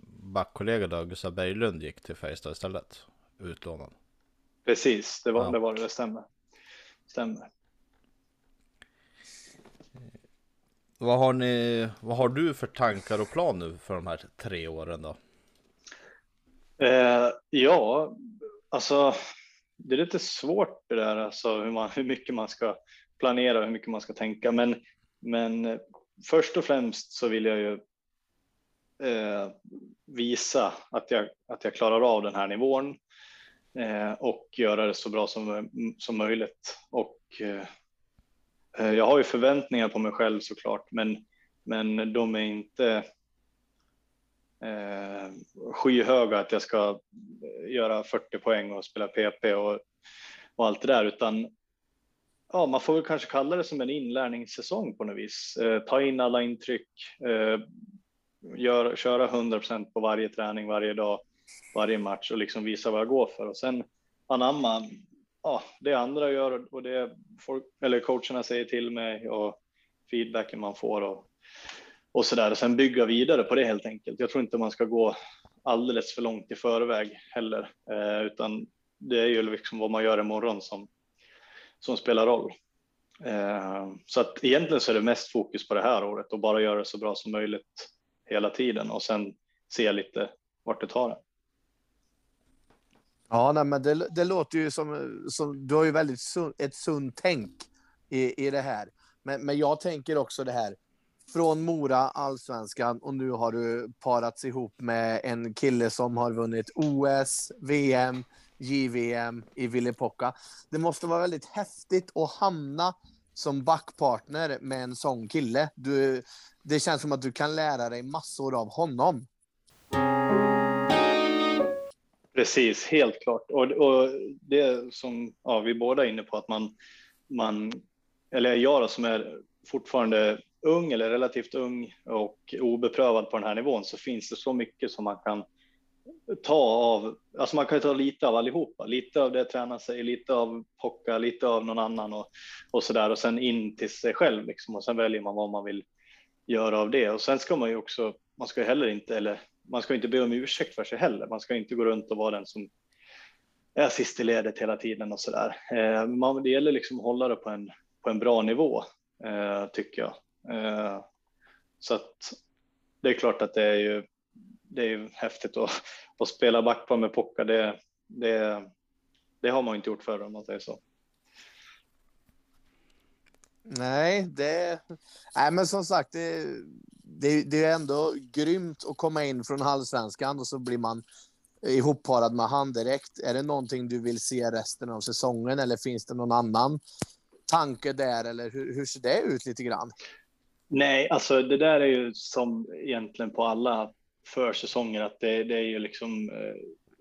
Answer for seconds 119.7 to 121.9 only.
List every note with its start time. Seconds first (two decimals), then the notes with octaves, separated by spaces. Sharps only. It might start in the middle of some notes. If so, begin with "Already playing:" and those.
119.93 C3 C#4 G#4 A#5
120.29 G#3 G4
120.90 A3 D4 D#4 F#4 D#5 G5
121.60 C#5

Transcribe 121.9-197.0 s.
Precis, helt klart. Och, och det som ja, vi båda är inne på, att man, man eller jag då, som är fortfarande ung eller relativt ung och obeprövad på den här nivån så finns det så mycket som man kan ta av, alltså man kan ta lite av allihopa, lite av det träna sig, lite av pocka, lite av någon annan och, och så där och sen in till sig själv liksom och sen väljer man vad man vill göra av det och sen ska man ju också, man ska ju heller inte, eller man ska inte be om ursäkt för sig heller, man ska inte gå runt och vara den som är sist i ledet hela tiden och så där. Eh, det gäller liksom att hålla det på en, på en bra nivå, eh, tycker jag. Eh, så att det är klart att det är ju det är ju häftigt att, att spela backpar med Pocka. Det, det, det har man inte gjort förr om man säger så. Nej, det... Nej, men som sagt, det, det, det är ändå grymt att komma in från halvsvenskan och så blir man ihopparad med han direkt. Är det någonting du vill se resten av säsongen eller finns det någon annan tanke där eller hur, hur ser det ut lite grann? Nej, alltså det där är ju som egentligen på alla försäsonger att det, det är ju liksom eh,